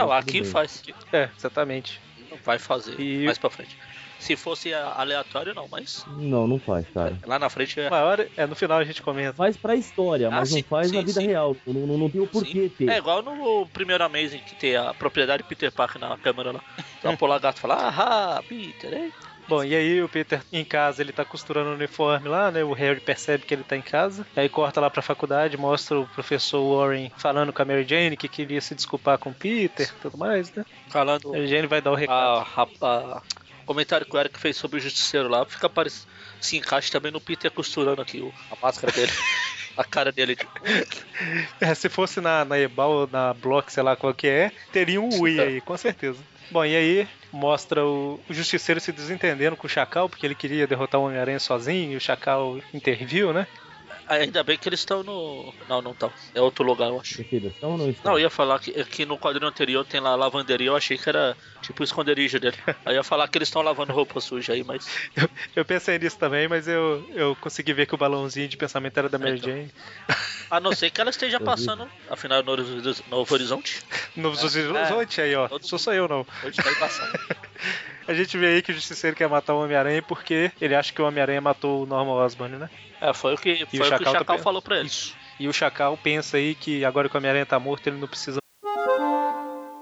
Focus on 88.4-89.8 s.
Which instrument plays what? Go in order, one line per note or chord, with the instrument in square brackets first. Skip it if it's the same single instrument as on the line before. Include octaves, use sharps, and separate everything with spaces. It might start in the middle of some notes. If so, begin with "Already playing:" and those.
[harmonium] G#4
F5
C5
D4